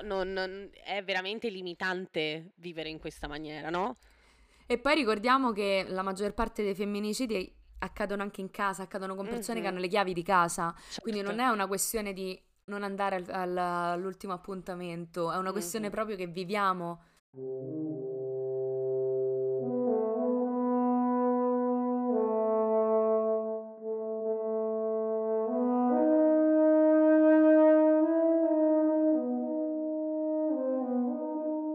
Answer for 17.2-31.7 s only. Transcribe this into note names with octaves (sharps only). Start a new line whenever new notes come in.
C3
D#3
C3
B3
A3
B3
B3
A3
A3
A3
B3
D#4
E4
D#4
D#4
B3
D#4
C4
B3
D#4
D#4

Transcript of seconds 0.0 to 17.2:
non- non- è veramente limitante vivere in questa maniera, no? E poi ricordiamo che la maggior parte dei femminicidi accadono anche in casa, accadono con persone che Mhm, hanno le chiavi di casa, quindi non certo. è una questione di non andare al- al- all'ultimo appuntamento, è una questione Mhm, proprio che viviamo